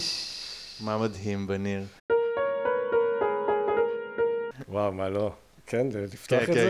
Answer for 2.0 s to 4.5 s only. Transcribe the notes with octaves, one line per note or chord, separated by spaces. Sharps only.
A#4
C#5
B4
A#4
G#4
G#4
G#4
A#4
A#4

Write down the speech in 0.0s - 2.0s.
מה מדהים בניר.